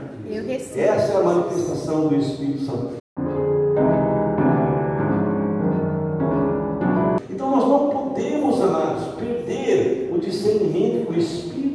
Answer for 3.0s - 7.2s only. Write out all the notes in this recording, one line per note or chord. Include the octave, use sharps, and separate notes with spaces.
F2 D3 F3
G#4
G#4
C#2 C3 E3 D#4
D2 C3 E3 D4
G#2 F3 D4
C#4
C#4
F#2 D#3 F#3 D4
C#2 C#3 E3 C#4
D4
C#4
C#2 B2 F#3 D4
E4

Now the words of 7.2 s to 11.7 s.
Então nós não podemos, amados, perder o discernimento que o Espírito